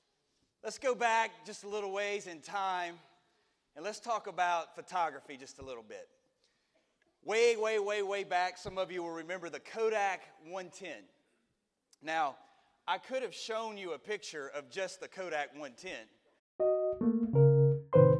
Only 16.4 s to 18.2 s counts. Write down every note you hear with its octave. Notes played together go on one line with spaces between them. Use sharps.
F#4 D#5
A3 A#3
C#3 A#4
A2 C3 D#3 B4 C5 C6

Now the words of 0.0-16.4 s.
Let's go back just a little ways in time and let's talk about photography just a little bit. Way, way, way, way back, some of you will remember the Kodak 110. Now, I could have shown you a picture of just the Kodak 110,